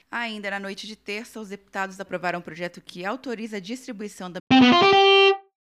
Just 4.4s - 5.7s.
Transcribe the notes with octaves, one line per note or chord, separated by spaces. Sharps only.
C4
B3
F4
G4
G4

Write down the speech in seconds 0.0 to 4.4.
Ainda na noite de terça, os deputados aprovaram um projeto que autoriza a distribuição da